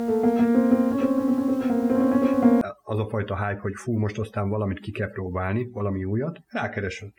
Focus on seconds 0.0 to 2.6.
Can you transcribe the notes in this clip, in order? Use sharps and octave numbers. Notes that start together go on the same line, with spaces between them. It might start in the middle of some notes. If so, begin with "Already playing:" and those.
Already playing: A#3
A3
A#3
A#3
C4
C4
C#4
C4
C#4
C4
C#4
C4
B3
A#3
B3
C4
C#4
C4
C#4
C4
B3
A#3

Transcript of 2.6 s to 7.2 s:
az a fajta hype, hogy fú, most aztán valamit ki kell próbálni, valami újat, rákeresed